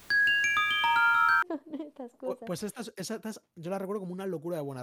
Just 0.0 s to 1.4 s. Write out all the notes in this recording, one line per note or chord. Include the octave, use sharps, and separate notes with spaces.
G#6
F7
D7
D#6
G7
A#5
F6
E6
G6